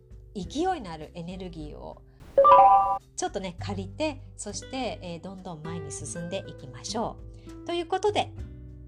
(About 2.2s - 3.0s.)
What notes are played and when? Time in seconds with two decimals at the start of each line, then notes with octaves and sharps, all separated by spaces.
2.38 C#5
2.45 D6
2.51 B5
2.58 G5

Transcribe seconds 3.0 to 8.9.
ちょっとね借りてそして、えー、どんどん前に進んでいきましょう。ということで